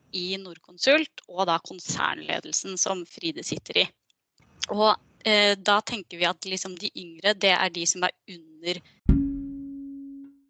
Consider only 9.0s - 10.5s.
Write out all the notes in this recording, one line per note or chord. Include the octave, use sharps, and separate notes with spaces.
C#4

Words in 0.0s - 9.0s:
i Norconsult og da konsernledelsen som Fride sitter i. Og eh, da tenker vi at liksom de yngre det er de som er under